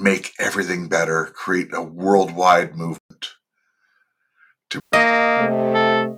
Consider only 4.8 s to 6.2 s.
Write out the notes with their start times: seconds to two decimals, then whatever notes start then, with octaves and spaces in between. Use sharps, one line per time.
4.93 A#3 D#5
5.37 C3 A3
5.74 A4